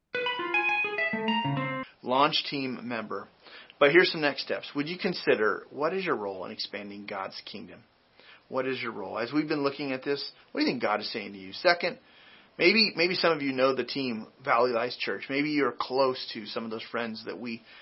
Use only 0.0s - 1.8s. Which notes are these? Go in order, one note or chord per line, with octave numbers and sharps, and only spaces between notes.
B4
B5
F4
G#5
G#5
G#4
E5
A3
A#5
C#3
C4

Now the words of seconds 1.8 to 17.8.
launch team member. But here's some next steps. Would you consider what is your role in expanding God's kingdom? What is your role? As we've been looking at this, what do you think God is saying to you? Second, Maybe maybe some of you know the team Valley Lights Church. Maybe you're close to some of those friends that we